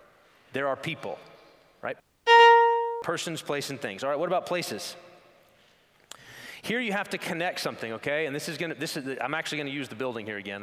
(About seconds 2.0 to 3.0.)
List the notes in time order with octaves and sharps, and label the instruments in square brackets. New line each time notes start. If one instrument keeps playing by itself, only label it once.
[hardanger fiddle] A#4